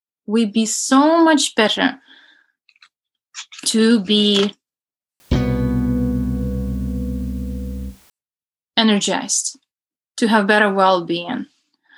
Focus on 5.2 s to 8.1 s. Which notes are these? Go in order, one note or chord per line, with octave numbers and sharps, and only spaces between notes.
C2 B2 G3 B3